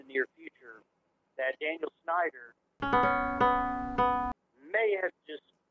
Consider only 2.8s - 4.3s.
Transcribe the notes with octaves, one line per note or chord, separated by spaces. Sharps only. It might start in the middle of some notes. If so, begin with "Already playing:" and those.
C#4
B3
C#4
B3
B3